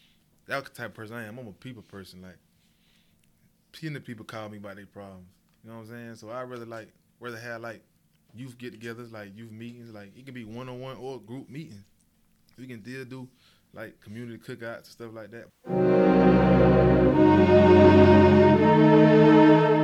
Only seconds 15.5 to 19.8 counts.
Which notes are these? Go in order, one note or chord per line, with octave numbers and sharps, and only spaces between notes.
C2 C3 D#3 F#3 C4
F#2 C#3 G#3 D#4 F#4
D#3 A3 D#4 A4